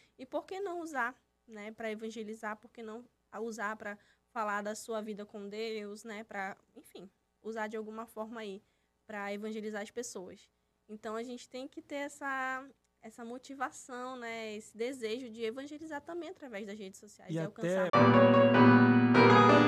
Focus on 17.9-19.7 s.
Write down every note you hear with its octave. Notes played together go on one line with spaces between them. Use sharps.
A#2 G3 B3 D5
C#5
C#5
A#2 G3 B3 B4
A#2 G3 B3 A#4
G#4
D4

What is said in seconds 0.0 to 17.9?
E por que não usar, né, para evangelizar? Por que não usar para falar da sua vida com Deus, né, para, enfim, usar de alguma forma aí para evangelizar as pessoas. Então, a gente tem que ter essa essa motivação, né, esse desejo de evangelizar também através das redes sociais E e, alcançar